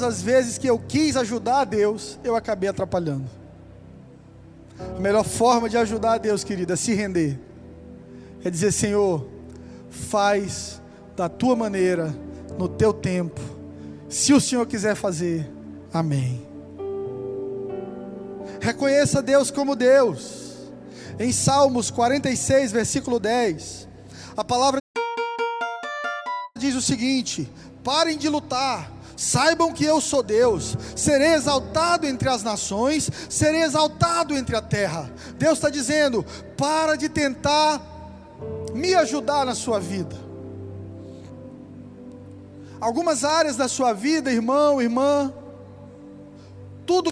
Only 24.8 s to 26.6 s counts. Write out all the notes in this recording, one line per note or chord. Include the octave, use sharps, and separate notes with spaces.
A#4
A#4
A#4
F5
D5
F5
B5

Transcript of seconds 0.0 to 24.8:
as vezes que eu quis ajudar a Deus, eu acabei atrapalhando. A melhor forma de ajudar a Deus, querida, é se render. É dizer, Senhor, faz da tua maneira, no teu tempo. Se o Senhor quiser fazer, amém. Reconheça Deus como Deus. Em Salmos 46, versículo 10, a palavra